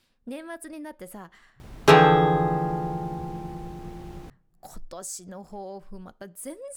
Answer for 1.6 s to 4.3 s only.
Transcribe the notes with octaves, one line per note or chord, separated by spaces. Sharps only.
D3 E3 F3 A3 G#4 G5 G#5